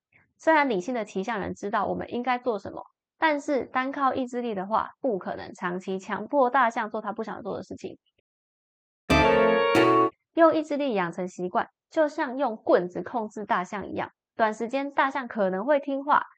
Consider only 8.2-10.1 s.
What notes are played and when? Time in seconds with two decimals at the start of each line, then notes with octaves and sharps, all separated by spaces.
9.10 D2 F3 A3 C4 D#4 A4 D6
9.25 A#4 C#5
9.75 B2 C#4 E4 F#4 A4